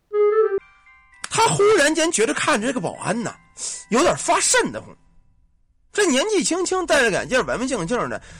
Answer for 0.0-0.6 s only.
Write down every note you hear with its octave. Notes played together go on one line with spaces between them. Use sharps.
G#4
A4
G4